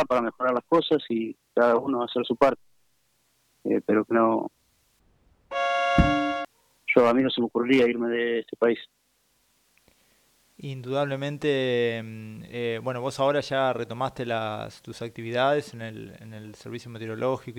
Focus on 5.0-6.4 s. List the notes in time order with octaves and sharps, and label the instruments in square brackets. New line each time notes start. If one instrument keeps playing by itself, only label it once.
[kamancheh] C#5 F5
[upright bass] D4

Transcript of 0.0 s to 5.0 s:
para mejorar las cosas y cada uno hacer su parte. Eh, pero que no,